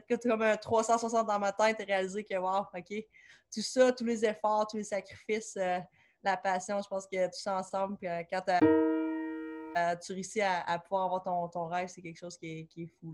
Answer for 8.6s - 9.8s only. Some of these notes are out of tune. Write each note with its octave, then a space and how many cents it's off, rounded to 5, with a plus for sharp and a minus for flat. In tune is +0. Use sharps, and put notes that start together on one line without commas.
D#4 +45 A#4 +0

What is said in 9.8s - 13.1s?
tu réussis à, pouvoir avoir ton, rêve, c'est quelque chose qui est, qui est fou.